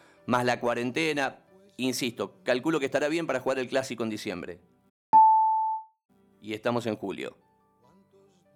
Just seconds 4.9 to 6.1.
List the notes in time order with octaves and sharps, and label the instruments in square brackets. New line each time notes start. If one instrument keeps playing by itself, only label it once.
[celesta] A5